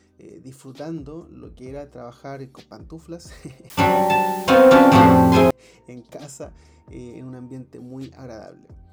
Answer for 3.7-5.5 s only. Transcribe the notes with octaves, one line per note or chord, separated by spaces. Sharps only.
F#3 G3 D4
A5
B3 C4 D#4 F4 C#5
F#3 C#4 D4 F4 G4 D5
F2 A2 D4 F#4 G4 C5
E4 G#4 C5 G#5 C6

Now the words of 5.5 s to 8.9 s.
en casa eh, en un ambiente muy agradable.